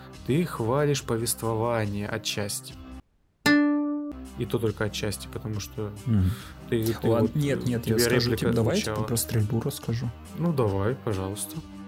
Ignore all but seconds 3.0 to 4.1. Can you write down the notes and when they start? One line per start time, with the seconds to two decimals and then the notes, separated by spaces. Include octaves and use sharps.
3.46 D4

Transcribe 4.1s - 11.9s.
И то только отчасти, потому что Мгм. Ты... ты Ладно, вот, нет, нет, я скажу тебе, давай звучала. типа, про стрельбу расскажу. Ну, давай, пожалуйста.